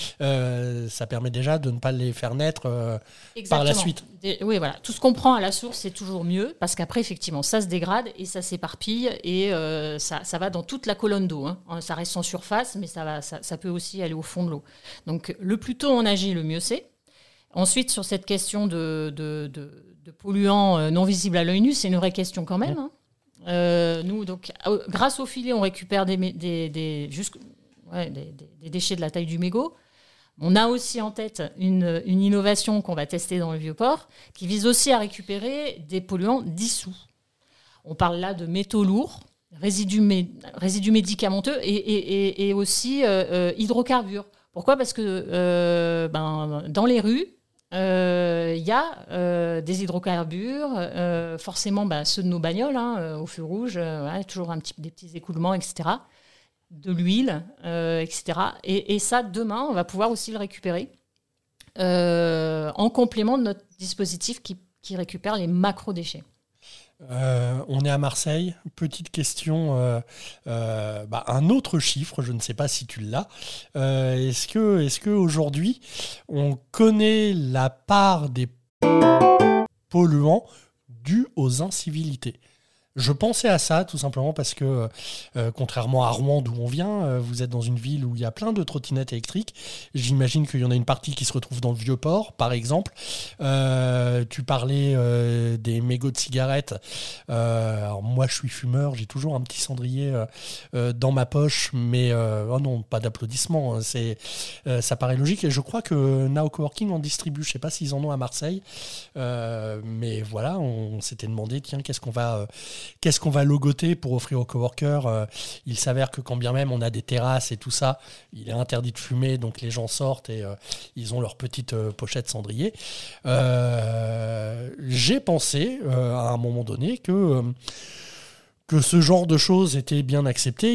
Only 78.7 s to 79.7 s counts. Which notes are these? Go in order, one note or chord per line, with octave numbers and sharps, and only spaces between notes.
E3 D4
C3 E4
C4 F#4
A3 G4